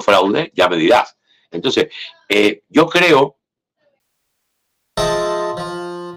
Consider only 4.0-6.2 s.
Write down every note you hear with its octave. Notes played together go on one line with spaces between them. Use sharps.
F3 G#3 D#5 E5 G5 A5
F3